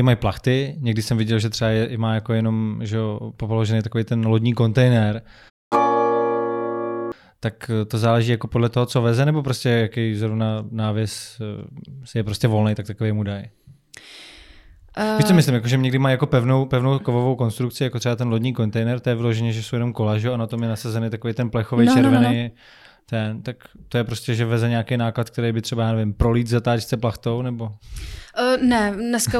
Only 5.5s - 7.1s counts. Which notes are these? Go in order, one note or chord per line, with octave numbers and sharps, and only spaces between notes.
A#2 C#4 D5 D6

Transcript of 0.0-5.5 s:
mají plachty, někdy jsem viděl, že třeba je, má jako jenom že jo, položený takový ten lodní kontejner,